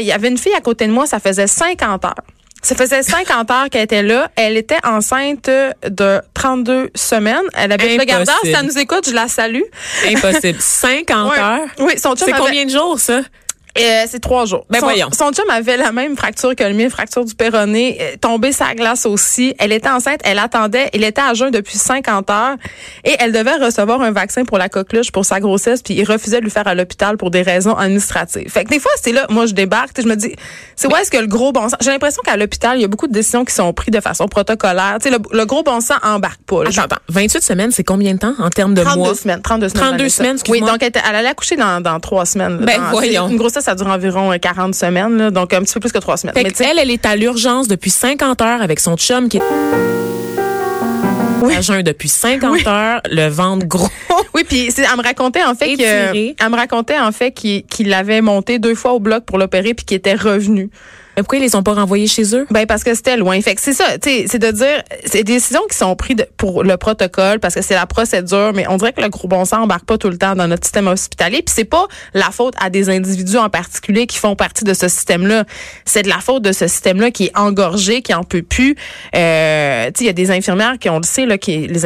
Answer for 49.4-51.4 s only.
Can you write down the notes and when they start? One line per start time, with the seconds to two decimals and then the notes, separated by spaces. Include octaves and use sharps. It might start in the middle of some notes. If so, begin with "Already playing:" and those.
Already playing: G4 A#4
49.50 D4
49.72 A#2 F#3 A#4
50.37 G4
50.60 F#4
50.82 A#3
51.03 B2 F#3 G3
51.20 A#3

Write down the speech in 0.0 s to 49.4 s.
Il y avait une fille à côté de moi, ça faisait 50 heures. Ça faisait 50 heures qu'elle était là. Elle était enceinte de 32 semaines. Elle habite le Gardeur. Si ça nous écoute, je la salue. Impossible. 50 Ouais. heures. Oui, son chum C'est avait- combien de jours, ça? Euh, c'est trois jours. Ben son, voyons. Son chum avait la même fracture que le mien, fracture du péroné, euh, tombé sa glace aussi. Elle était enceinte, elle attendait, il était à jeun depuis 50 heures et elle devait recevoir un vaccin pour la coqueluche pour sa grossesse puis il refusait de lui faire à l'hôpital pour des raisons administratives. Fait que des fois, c'est là, moi je débarque, je me dis, c'est où est-ce que le gros bon sens... J'ai l'impression qu'à l'hôpital, il y a beaucoup de décisions qui sont prises de façon protocolaire. Tu sais, le, le gros bon sens embarque pas. là. Attends, attends. 28 semaines, c'est combien de temps en termes de 32 mois? semaines, 32 semaines. 32 Vanessa. semaines, Oui, donc elle, était- elle allait accoucher dans, dans trois semaines. là. Ben, Dans- voyons. Une grossesse, ça dure environ euh, 40 semaines, là, donc un petit peu plus que trois semaines. Fait Mais elle, elle est à l'urgence depuis 50 heures avec son chum qui est